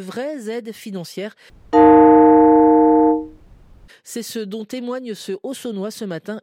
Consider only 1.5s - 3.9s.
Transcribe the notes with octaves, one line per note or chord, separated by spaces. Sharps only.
D#4 A#4 F5 A5